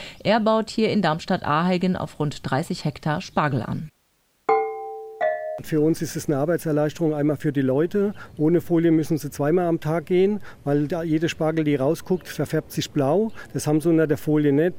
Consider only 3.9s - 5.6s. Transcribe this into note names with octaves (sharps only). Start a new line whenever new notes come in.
F#4 A4 G5
D#5 F5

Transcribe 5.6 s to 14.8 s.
Für uns ist es eine Arbeitserleichterung einmal für die Leute. Ohne Folie müssen sie zweimal am Tag gehen, weil da jede Spargel, die rausguckt, verfärbt sich blau. Das haben sie unter der Folie nicht.